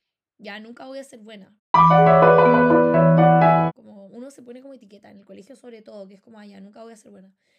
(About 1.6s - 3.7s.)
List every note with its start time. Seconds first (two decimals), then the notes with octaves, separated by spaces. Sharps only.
1.74 E3 B5 D6
1.90 D5 F#5
1.98 G#4
2.06 C#5 E5
2.22 G#4 B4 D5
2.38 B4
2.46 B3
2.54 B4
2.70 E4 B4 D5
2.94 E3 C#5 E5
3.17 E4 D5 F#5
3.41 E4 E5 G#5